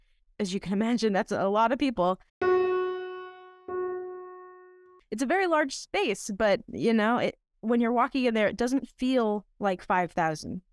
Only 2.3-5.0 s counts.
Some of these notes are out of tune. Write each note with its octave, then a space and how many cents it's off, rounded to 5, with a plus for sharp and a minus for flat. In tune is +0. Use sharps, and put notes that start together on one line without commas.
F#4 -10
F#4 -20